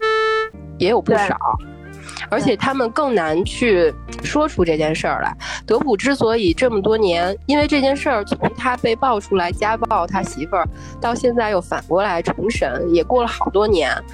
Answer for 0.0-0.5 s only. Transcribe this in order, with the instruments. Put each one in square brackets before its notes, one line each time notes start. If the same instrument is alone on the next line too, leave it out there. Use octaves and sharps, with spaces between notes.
[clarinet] A4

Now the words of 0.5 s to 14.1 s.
也有不少。而且他们更难去说出这件事儿来。德普之所以这么多年，因为这件事儿从他被爆出来家暴他媳妇儿，到现在又反过来重审，也过了好多年。